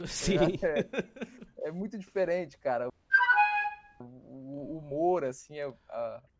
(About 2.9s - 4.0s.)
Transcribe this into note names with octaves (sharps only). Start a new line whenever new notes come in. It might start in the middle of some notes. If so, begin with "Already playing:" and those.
G6
B5
F#6
G#5